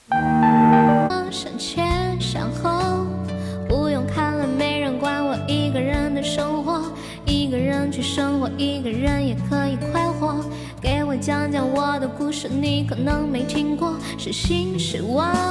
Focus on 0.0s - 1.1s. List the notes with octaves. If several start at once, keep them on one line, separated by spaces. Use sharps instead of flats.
D#2 D#3 A#3 G5
A5
G5
D5